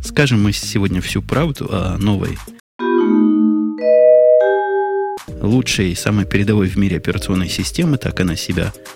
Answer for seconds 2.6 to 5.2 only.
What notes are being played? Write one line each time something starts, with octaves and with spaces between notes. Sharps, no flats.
B3 F4 G4
A3 D#4
B4 D#5
G4 G#5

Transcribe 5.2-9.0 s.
лучшей, самой передовой в мире операционной системы, так она себя